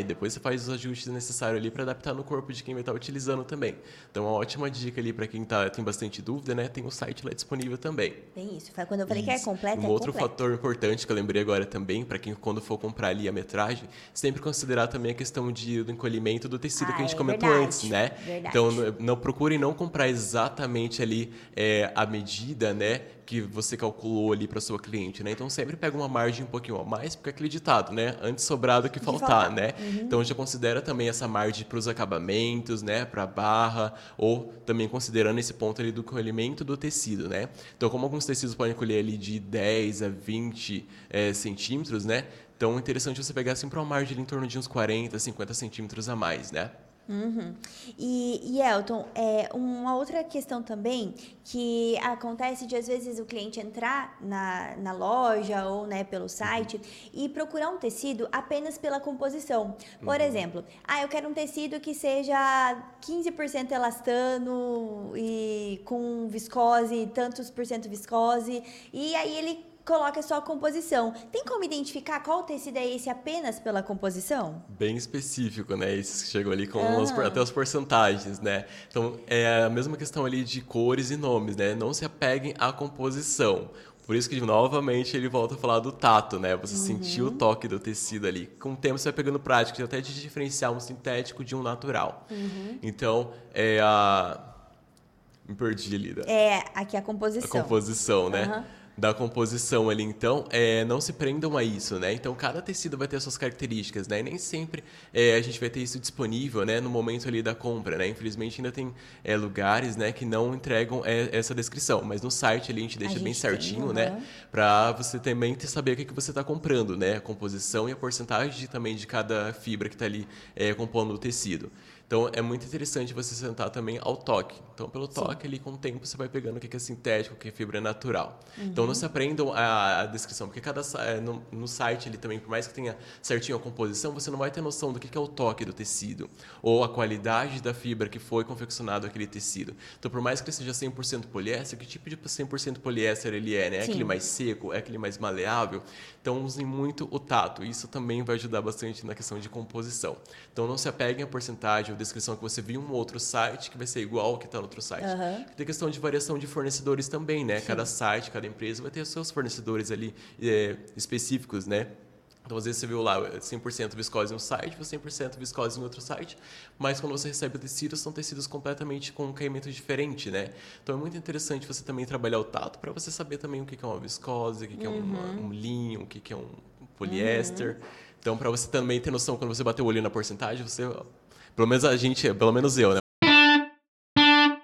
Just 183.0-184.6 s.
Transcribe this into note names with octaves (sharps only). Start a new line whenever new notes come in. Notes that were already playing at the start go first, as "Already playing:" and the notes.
E4
D4
D4